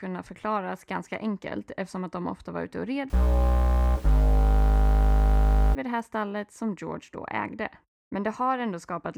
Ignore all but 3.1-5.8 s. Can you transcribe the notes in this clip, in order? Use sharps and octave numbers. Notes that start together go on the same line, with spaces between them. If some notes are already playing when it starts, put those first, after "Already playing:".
B1
G#1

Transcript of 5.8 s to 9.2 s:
vid det här stallet som George då ägde. Men det har ändå skapat